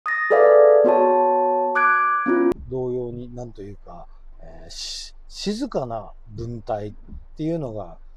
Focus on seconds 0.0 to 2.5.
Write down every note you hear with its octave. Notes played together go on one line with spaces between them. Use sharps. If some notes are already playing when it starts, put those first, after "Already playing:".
D#6 A6 A#6
G#4 A4 B4 D5 E5 F5
B3 F#4 C#5 A5
D6 F#6 G#6 D7
B3 C#4 E4 F4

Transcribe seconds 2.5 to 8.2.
同様になんというか、えー、静かな文体っていうのが